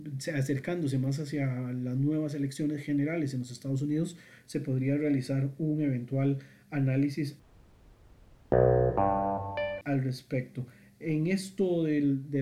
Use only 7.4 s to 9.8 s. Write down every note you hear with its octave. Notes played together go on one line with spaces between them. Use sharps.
B1
G2
D5